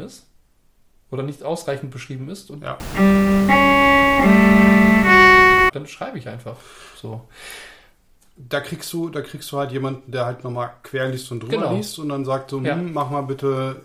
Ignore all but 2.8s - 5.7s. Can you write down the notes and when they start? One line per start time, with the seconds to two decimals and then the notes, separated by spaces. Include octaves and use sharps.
2.95 G3
3.48 C#4
4.22 G3 A3
5.06 F#4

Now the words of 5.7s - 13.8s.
dann schreibe ich einfach so da kriegst du, da kriegst du halt jemanden, der halt nochmal quer liest und drüber genau. liest und dann sagt so, ja. hm, mach mal bitte